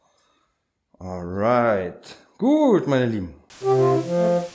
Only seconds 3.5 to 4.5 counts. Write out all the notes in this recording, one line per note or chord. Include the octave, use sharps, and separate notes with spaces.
C3 G4
F4
E4
F3
A3